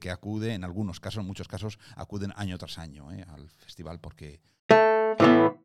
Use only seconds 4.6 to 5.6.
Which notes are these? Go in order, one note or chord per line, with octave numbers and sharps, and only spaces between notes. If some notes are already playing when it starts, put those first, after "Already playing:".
A3
A2 E3 B3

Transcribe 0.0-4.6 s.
que acude, en algunos casos, en muchos casos, acuden año tras año ¿eh? al festival porque,